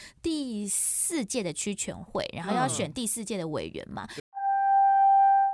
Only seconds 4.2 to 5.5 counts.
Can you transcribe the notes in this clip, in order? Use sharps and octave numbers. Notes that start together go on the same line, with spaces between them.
G5